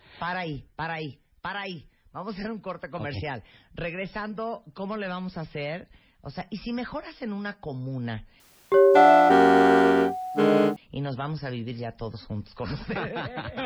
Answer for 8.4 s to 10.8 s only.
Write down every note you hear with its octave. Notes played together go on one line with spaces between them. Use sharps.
G4 C#5
F3 D4 E5 F#5
F#2 A#3 G4
D3 D#3 G#3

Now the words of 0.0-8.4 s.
Para ahí, para ahí, para ahí. Vamos a hacer un corte comercial. Regresando, ¿cómo le vamos a hacer? O sea, y si mejor hacen una comuna